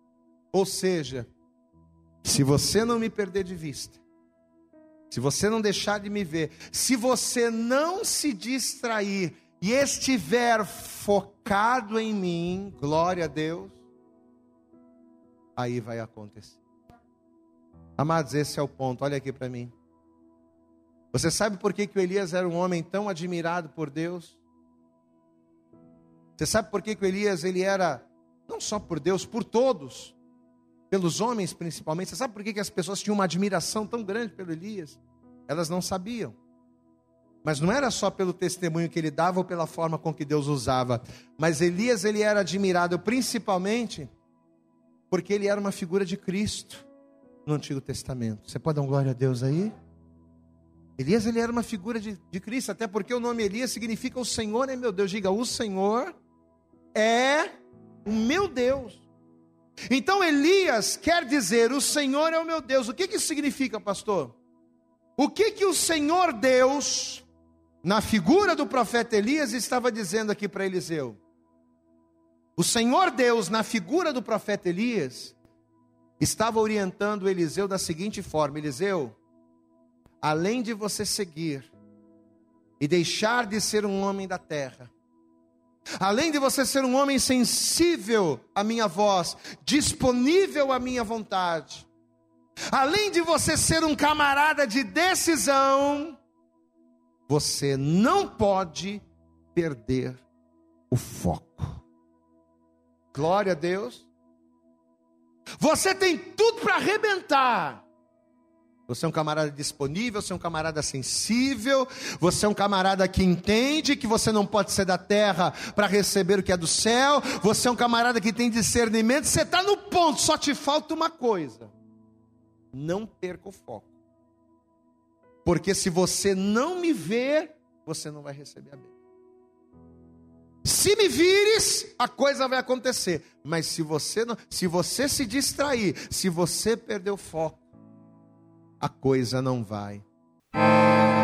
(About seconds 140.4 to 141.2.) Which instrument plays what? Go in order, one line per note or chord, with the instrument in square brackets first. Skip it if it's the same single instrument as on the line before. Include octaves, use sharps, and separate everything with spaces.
[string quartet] A2 D#3 C5 E5 G5 A5